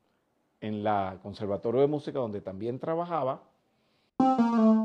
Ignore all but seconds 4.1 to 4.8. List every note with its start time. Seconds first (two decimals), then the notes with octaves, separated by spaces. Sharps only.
4.20 C4
4.38 A#3
4.52 A#3
4.58 A3